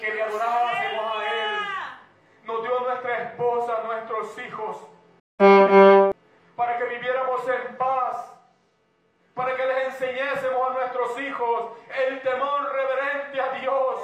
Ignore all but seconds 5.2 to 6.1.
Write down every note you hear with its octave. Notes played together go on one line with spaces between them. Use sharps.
G3
G3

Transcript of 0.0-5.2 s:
que le adorásemos a Él. Nos dio nuestra esposa, nuestros hijos,